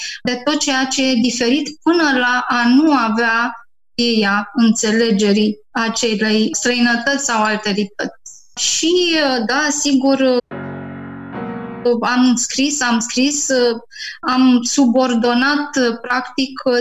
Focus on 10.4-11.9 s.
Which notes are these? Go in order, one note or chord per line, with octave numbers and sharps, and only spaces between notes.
F#1 F#2 C#3
C#2 B2 F#3 A#3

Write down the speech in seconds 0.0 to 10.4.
de tot ceea ce e diferit până la a nu avea ea înțelegerii acelei străinătăți sau alterități. Și, da, sigur,